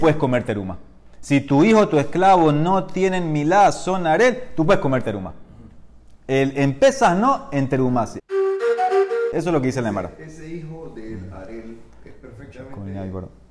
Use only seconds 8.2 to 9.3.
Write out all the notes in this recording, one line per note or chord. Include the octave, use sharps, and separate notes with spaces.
G4
A#4
F#5
G4
A#4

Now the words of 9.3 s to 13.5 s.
Eso es lo que dice la Emara. Ese hijo del Arel es perfectamente.